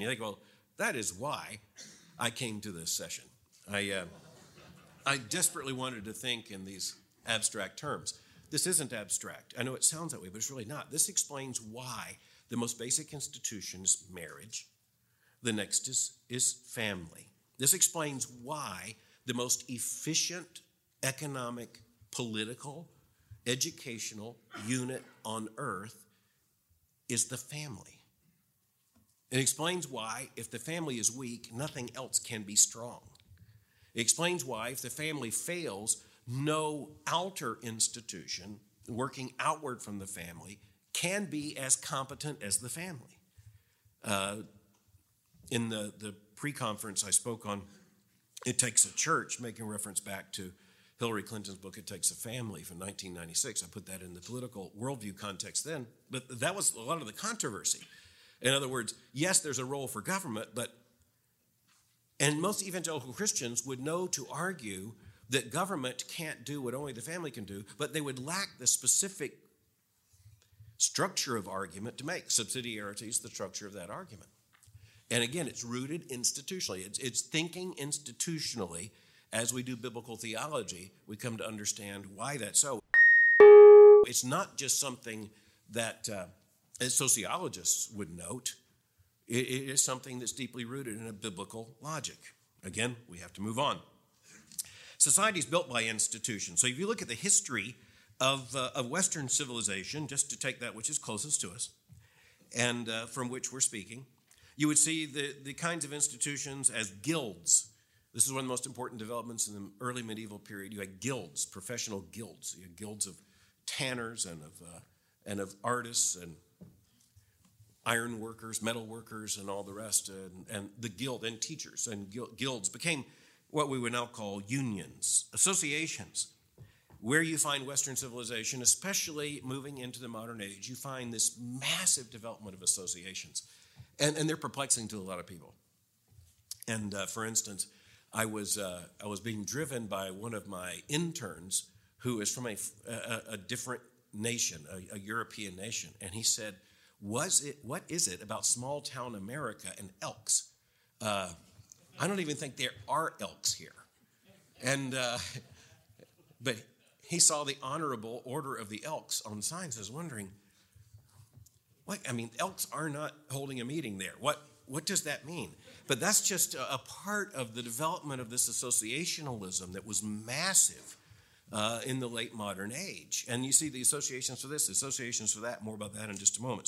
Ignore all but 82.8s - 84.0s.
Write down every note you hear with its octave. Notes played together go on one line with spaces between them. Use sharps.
A#6
G#4